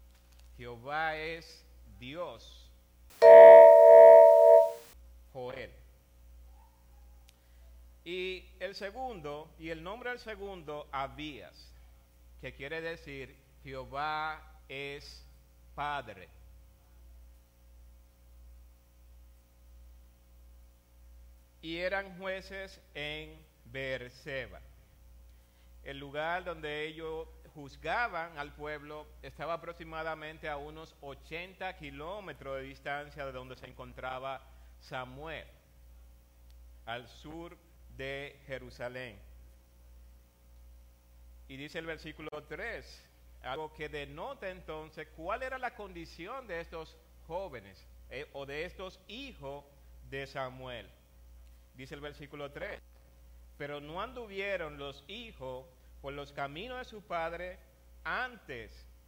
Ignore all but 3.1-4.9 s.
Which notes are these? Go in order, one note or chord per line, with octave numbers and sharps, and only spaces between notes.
A#4 D5 E5 A#5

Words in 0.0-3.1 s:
Jehová es Dios,